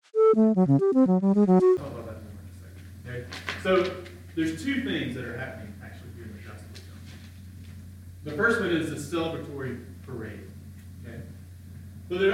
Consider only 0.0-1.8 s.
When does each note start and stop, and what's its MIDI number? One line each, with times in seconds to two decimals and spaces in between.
0.15 0.31 69
0.35 0.52 57
0.55 0.66 54
0.67 0.79 49
0.80 0.91 67
0.94 1.07 60
1.07 1.20 54
1.21 1.32 55
1.35 1.44 56
1.47 1.59 54
1.61 1.71 66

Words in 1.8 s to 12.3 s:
talk about that more in a second. Okay? So there's two things that are happening actually here in the Gospel of John. The first one is the celebratory parade. Okay? But there's